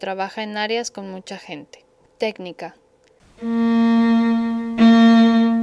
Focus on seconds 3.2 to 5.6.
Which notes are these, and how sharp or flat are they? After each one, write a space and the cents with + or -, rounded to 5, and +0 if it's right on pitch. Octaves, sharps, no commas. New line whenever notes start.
A#3 -25
A#3 -30